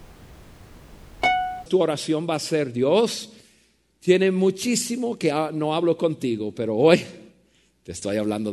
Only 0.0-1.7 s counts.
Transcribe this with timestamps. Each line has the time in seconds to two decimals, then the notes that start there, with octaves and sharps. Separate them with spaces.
1.23 F#5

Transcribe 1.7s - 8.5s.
tu oración va a ser, Dios, tiene muchísimo que no hablo contigo, pero hoy te estoy hablando